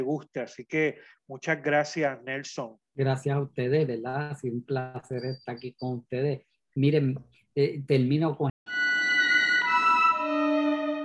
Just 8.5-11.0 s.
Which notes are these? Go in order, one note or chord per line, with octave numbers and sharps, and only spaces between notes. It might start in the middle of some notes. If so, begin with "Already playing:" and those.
F#6 B6
B5 E6
D4 D#5